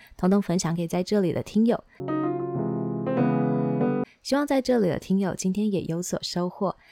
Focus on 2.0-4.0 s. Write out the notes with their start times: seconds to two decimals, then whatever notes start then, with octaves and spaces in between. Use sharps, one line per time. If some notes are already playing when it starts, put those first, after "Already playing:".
Already playing: C#3 F#3
2.08 D#4
2.23 F4
2.39 F4
2.54 C3 E3 G#3
3.07 C4
3.17 C#3 E3 G#3 B3
3.80 D3 G3 B3